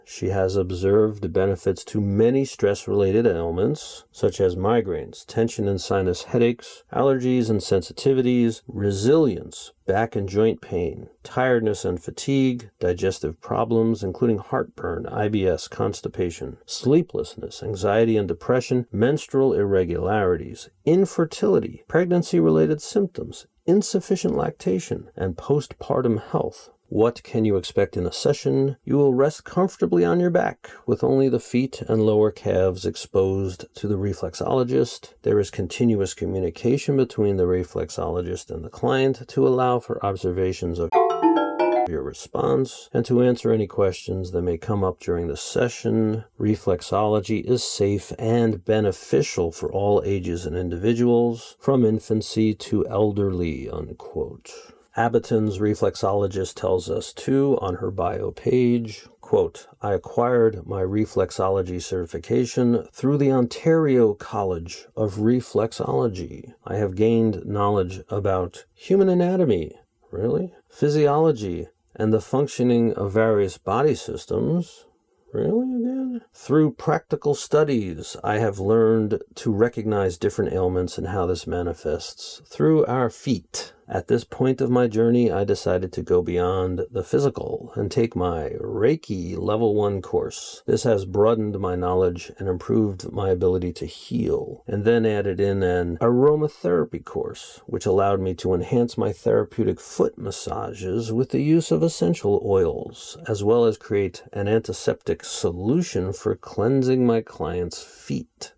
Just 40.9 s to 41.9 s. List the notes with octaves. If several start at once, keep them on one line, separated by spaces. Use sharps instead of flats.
F#4 G4 A4 F5 F#5 A5
C6 E6
D#4 E4 A5
D4 B4 D5
F4 C5 D#5 G#5 A#5
D#5 F#5